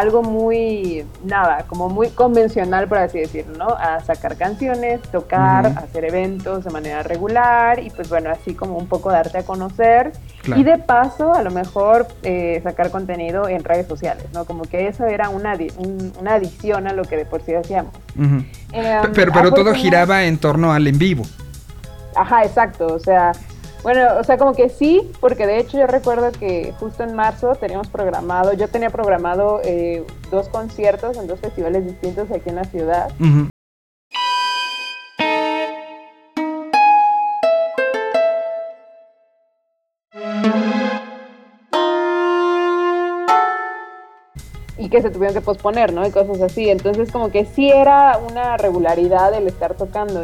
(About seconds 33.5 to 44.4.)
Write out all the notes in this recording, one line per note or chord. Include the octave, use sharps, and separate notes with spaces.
B5 G6 D#7
D#4 A4
D#4
G#5
E5
C5
A4
E5
G#3 E5
A3 B3 C5 G#5
D#4 F4
F#4 G#4 A4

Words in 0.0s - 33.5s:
algo muy, nada, como muy convencional, por así decirlo, ¿no? A sacar canciones, tocar, hacer eventos de manera regular y pues bueno, así como un poco darte a conocer Claro. y de paso a lo mejor eh, sacar contenido en redes sociales, ¿no? Como que eso era una, un- una adición a lo que de por sí hacíamos. Eh, Pe- pero pero todo giraba en torno al en vivo. Ajá, exacto. O sea, bueno, o sea, como que sí, porque de hecho yo recuerdo que justo en marzo teníamos programado, yo tenía programado eh, dos conciertos en dos festivales distintos aquí en la ciudad